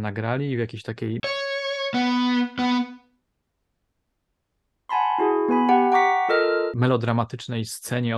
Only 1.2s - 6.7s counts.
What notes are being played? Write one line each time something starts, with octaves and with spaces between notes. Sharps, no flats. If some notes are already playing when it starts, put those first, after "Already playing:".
C#5
B3
B3
F#5 G#5 A5 B5 C6
E4 F#4 G#4
B3 B4 G#5 B5
G4 F#5 G5
F#5 G5 A#5 C#6 D6 B6
F4 A4 A#4 D#5 F6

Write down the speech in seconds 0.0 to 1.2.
nagrali i w jakiejś takiej